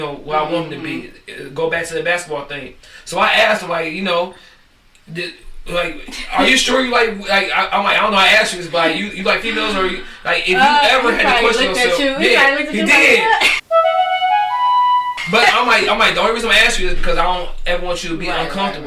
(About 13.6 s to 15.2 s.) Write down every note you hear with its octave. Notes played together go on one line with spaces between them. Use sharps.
E5
F#5
F#5
F#5
G#5
B5